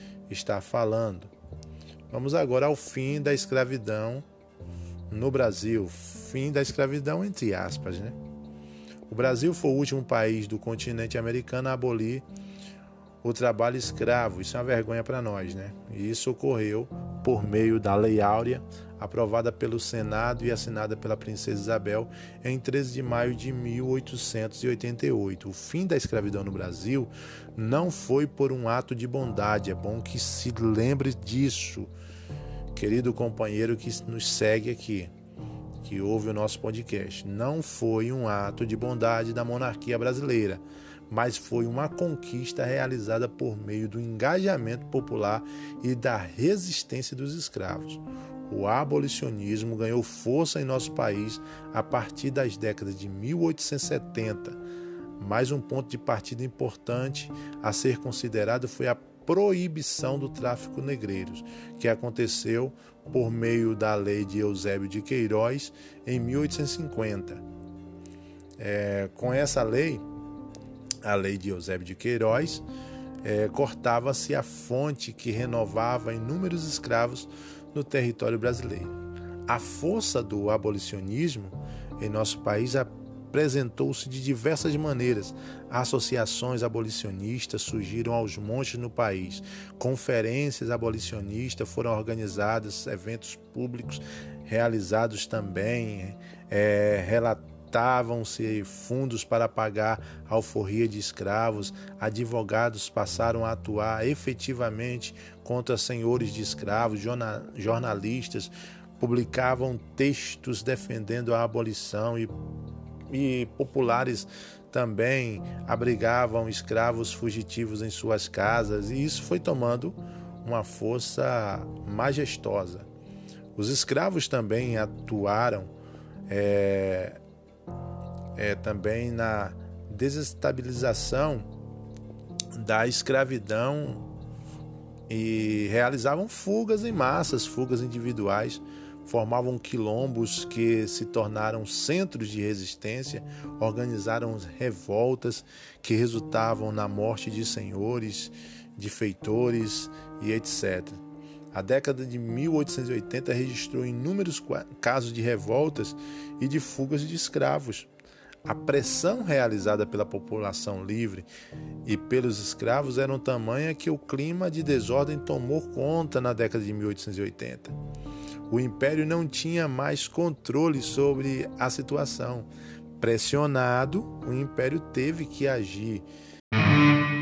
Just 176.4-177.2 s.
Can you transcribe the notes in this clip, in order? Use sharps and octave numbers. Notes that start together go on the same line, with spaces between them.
A2
D#3
G2
D3